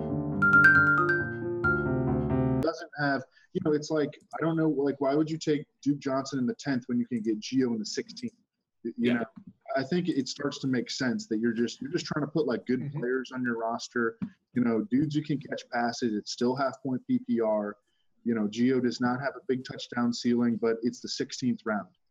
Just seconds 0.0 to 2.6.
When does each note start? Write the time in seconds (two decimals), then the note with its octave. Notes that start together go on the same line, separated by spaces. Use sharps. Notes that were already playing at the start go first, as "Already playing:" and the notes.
Already playing: D#2 A3
0.10 D3
0.32 G2
0.42 F6
0.53 D3 F6
0.64 G6
0.75 D3 F6
0.87 F6
0.97 F3 D#6
1.09 G6
1.20 A#2
1.42 F3
1.63 D2 F6
1.86 C3
2.07 D2
2.30 C3